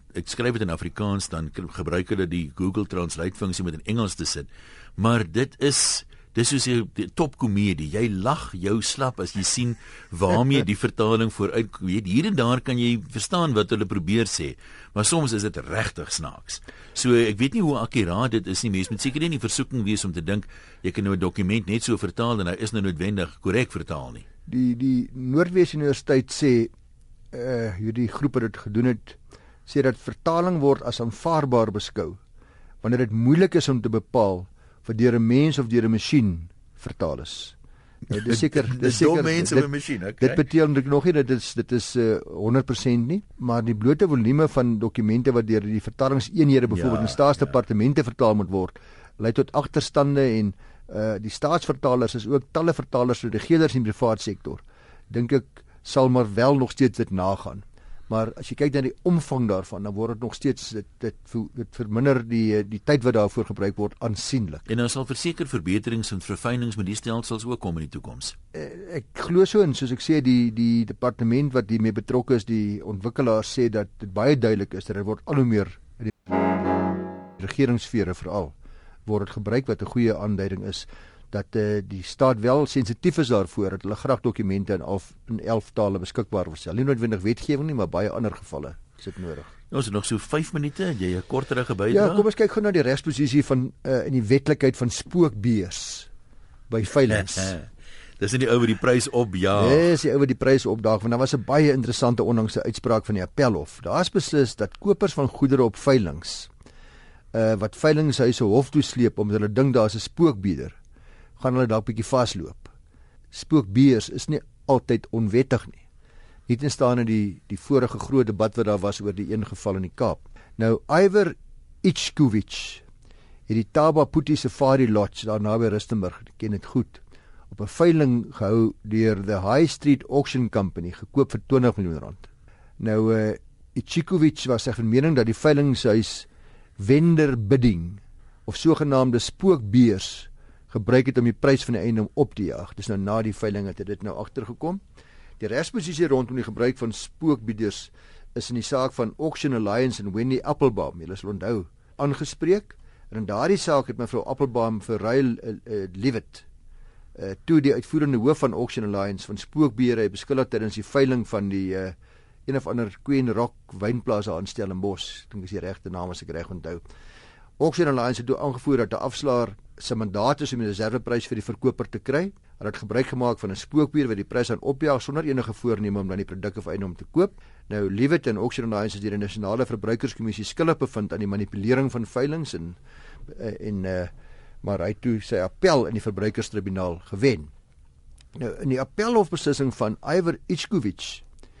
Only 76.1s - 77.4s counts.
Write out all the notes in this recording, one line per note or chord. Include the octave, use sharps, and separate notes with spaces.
F#2 E3 G#3
F#2 E3 G#3